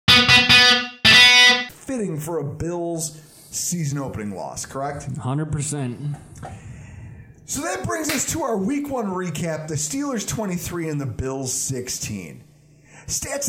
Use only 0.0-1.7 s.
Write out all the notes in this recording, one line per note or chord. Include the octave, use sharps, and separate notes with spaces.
B3
B3
B3
A3
B3